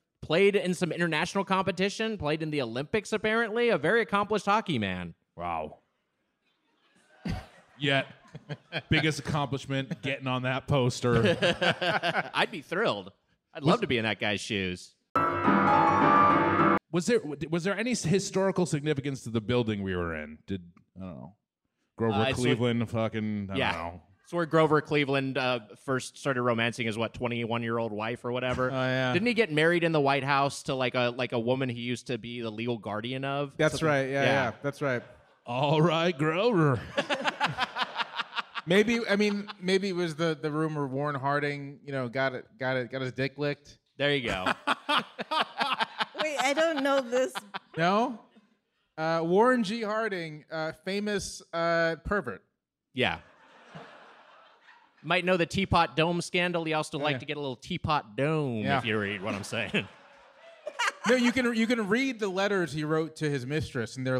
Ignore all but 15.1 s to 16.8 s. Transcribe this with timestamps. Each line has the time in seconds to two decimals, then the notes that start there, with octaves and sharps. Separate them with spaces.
15.15 G1 E6
15.44 G2 E3 G3 D#6
15.67 G#5
15.72 G1 A5
15.87 C#6
16.01 G2 E3 G3 D6
16.16 D6
16.30 G1 D#6
16.59 E3 G3 E6